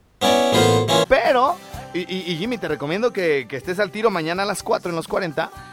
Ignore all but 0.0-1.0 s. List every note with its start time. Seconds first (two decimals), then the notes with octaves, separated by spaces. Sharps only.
0.22 B3 C#4 E4 D5
0.52 A1 A#3 B3 F4 B4 C5
0.88 E3 A#3 C#4 E4 F4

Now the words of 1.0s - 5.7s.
Pero Y, Jimmy, te recomiendo que, que estés al tiro mañana a las 4 en los 40,